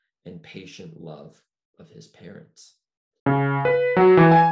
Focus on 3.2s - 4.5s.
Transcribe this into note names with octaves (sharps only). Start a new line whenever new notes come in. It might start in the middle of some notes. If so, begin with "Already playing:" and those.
C#3
B4
F#3
E3
G#5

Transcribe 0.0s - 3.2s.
and patient love of his parents.